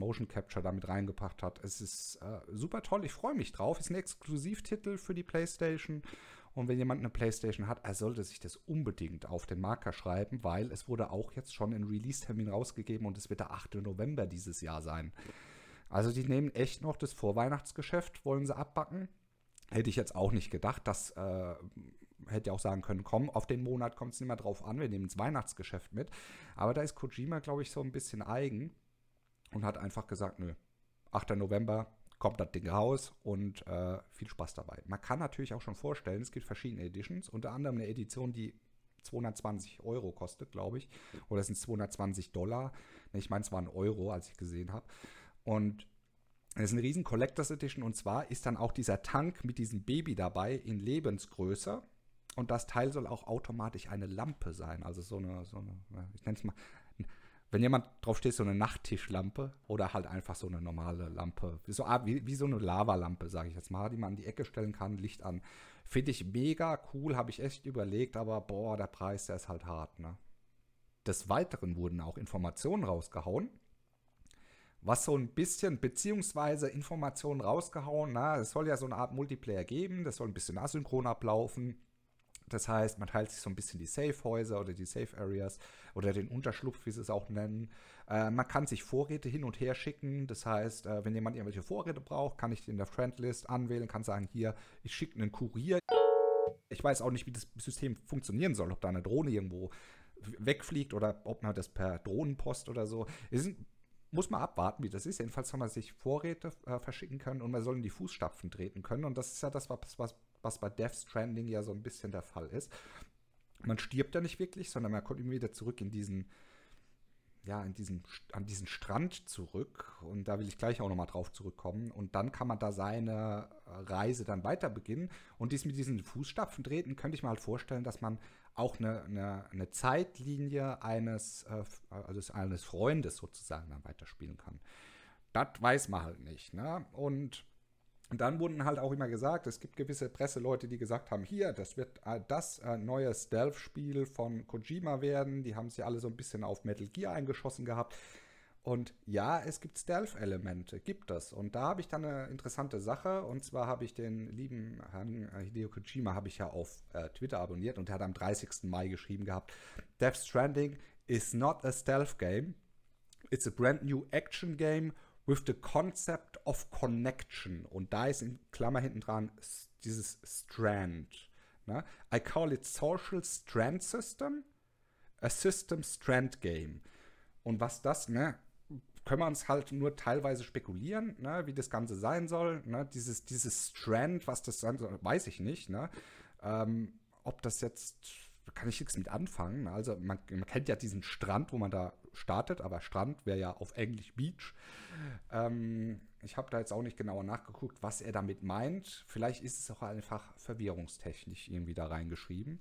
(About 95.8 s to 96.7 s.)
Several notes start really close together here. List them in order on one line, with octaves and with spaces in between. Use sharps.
F#5 A#4 A4 C#5